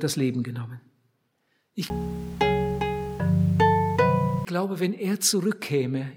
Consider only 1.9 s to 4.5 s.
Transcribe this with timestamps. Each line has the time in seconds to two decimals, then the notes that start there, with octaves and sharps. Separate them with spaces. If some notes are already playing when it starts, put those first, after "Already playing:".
Already playing: D2 C#3 F3 A#3 G#4
2.41 D2 C#3 F#3 G#4
2.81 G#4
3.20 G2 D3 F3
3.60 A4
3.98 C3 D#3 F#3 B4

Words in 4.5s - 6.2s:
glaube, wenn er zurückkäme,